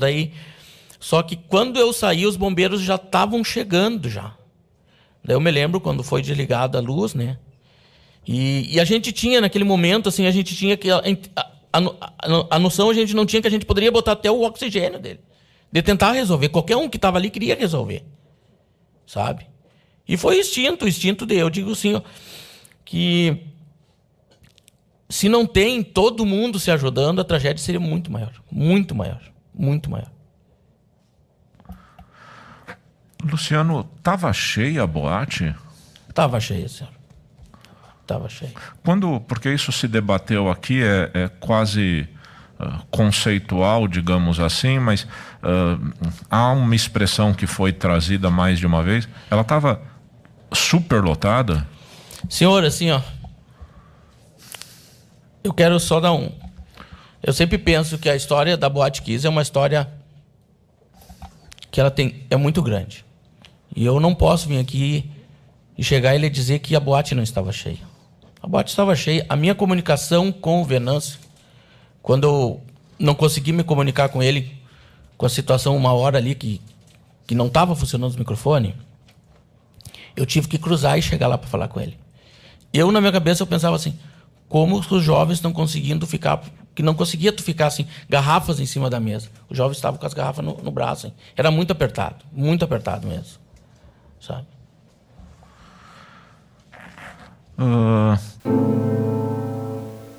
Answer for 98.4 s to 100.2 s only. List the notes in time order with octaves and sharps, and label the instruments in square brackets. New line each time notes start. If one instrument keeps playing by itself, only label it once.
[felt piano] A2 C#3 A3 A#3 C4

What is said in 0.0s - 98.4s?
Daí. Só que quando eu saí, os bombeiros já estavam chegando já. Daí eu me lembro quando foi desligada a luz, né? E, e, a gente tinha naquele momento, assim, a gente tinha que. A, a, a, a, noção a gente não tinha que a gente poderia botar até o oxigênio dele. De tentar resolver. Qualquer um que estava ali queria resolver. Sabe? E foi instinto, o instinto de. Eu digo assim, ó, que se não tem todo mundo se ajudando, a tragédia seria muito maior. Muito maior. Muito maior. Luciano, estava cheia a boate? Estava cheia, senhor. Estava cheia. Quando, porque isso se debateu aqui, é, é quase uh, conceitual, digamos assim, mas uh, há uma expressão que foi trazida mais de uma vez. Ela estava superlotada? Senhor, assim, ó, eu quero só dar um. Eu sempre penso que a história da Boate Kiss é uma história que ela tem é muito grande. E eu não posso vir aqui e chegar e lhe dizer que a boate não estava cheia. A boate estava cheia. A minha comunicação com o Venâncio, quando eu não consegui me comunicar com ele, com a situação uma hora ali que, que não estava funcionando o microfone, eu tive que cruzar e chegar lá para falar com ele. Eu, na minha cabeça, eu pensava assim: como os jovens estão conseguindo ficar, que não conseguia tu ficar assim, garrafas em cima da mesa. Os jovens estavam com as garrafas no, no braço. Hein? Era muito apertado, muito apertado mesmo. Sabe? Uh,